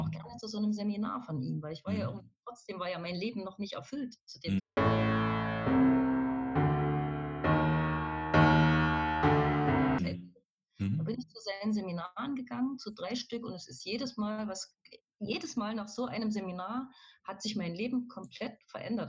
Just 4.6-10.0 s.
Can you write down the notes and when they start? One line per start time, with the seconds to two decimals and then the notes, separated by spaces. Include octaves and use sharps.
4.77 A1 A2
5.66 C2 C3
6.55 D2 D3
7.44 D#2 D#3
8.34 D#2 D#3
9.23 D2 D3
9.67 C2 C3